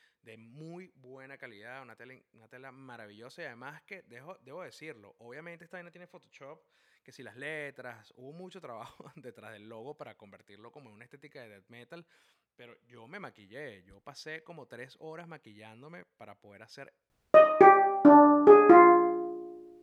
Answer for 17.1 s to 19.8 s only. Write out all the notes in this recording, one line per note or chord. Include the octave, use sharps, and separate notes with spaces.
D#5
G4
D4
G#4
F4